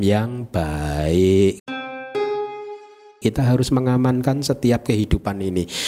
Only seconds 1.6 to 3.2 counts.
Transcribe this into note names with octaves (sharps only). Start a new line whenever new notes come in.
C4
G#4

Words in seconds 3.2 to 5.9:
Kita harus mengamankan setiap kehidupan ini.